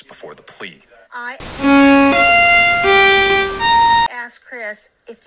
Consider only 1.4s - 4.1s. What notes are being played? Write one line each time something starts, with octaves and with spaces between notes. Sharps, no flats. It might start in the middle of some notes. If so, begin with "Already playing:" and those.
C#4
F5
G4
A#5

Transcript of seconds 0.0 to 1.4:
before the plea. I